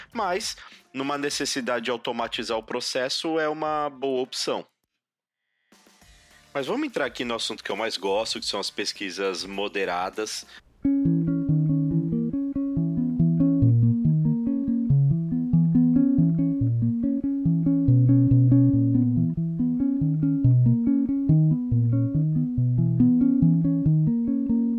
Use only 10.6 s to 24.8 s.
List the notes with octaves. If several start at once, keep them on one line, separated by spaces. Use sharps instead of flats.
C#4
E3
C#4
D#3
C#4
E3
A#3
C#4
C#4
E3
B3
E3
C#4
A#2
A#3
D#3
A#3
C#4
A#3
C#3
E3
B3
E3
B3
C#4
E3
C#4
A#2
A#3
C#4
C#4
E3
C#4
B2
C#4
B2
C#4
A#2
B3
E3
E3
B3
C#4
D#3
C#4
B2
A#3
C#4
C#4
D#3
B3
A#2
C#4
D#3
B3
B2
E3
B3
C#4
E3
C#4
D#3
A#3
C#4
A#3